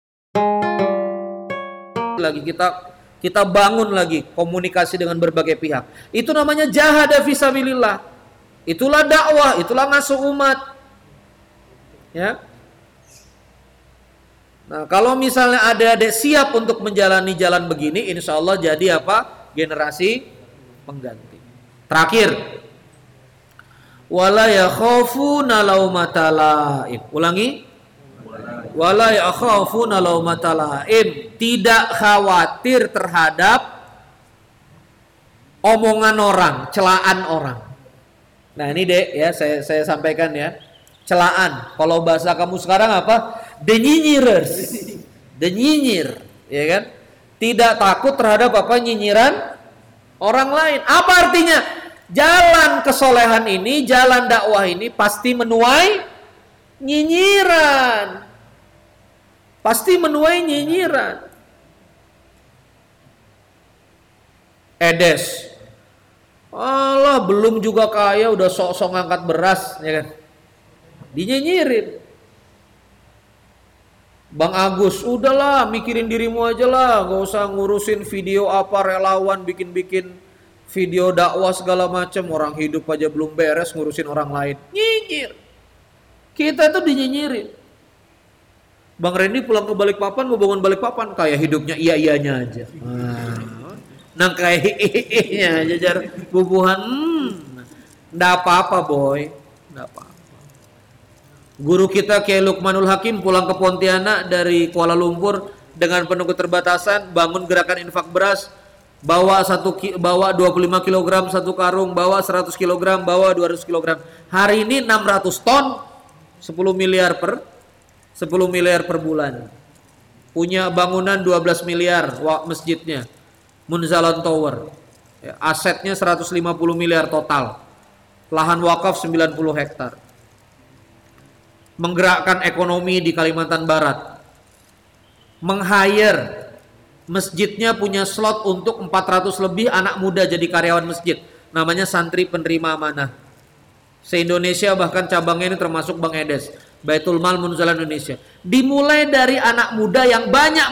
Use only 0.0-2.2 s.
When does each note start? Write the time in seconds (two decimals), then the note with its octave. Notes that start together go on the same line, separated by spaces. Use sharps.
0.35 G#3
0.62 F4
0.79 G3
1.50 C#5
1.96 A#3